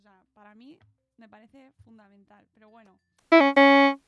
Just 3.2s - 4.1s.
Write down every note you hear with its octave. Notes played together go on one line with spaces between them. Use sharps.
E4
C#4
C#4